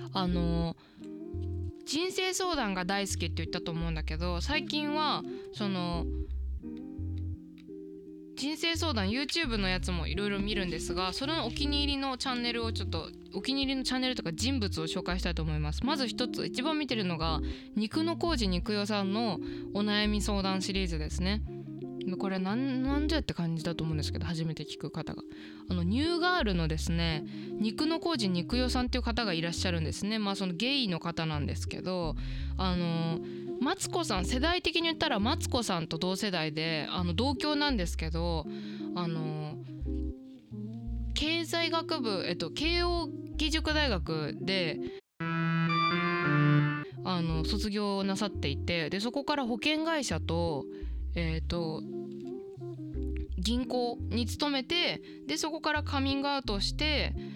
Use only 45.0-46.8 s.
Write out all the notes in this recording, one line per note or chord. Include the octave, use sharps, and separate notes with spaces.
E3
D6
F3
D3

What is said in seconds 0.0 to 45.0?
あの人生相談が大好きって言ったと思うんだけど最近はその 人生相談 YouTube のやつもいろいろ見るんですがそれのお気に入りのチャンネルをちょっとお気に入りのチャンネルとか人物を紹介したいと思います。まず一つ一番見てるのが肉の工事肉代さんのお悩み相談シリーズですね。これなんじゃって感じだと思うんですけど初めて聞く方が。あのニューガールのですね肉の工事肉代さんっていう方がいらっしゃるんですね。まあそのゲイの方なんですけどあのマツコさん世代的に言ったらマツコさんと同世代であの同郷なんですけどあの経済学部、えっと、慶応義塾大学で